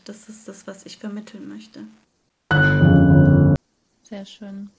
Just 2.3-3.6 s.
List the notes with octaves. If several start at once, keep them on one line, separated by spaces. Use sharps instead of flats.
G1 F#6
F2 C#3
G1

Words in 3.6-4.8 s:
Sehr schön.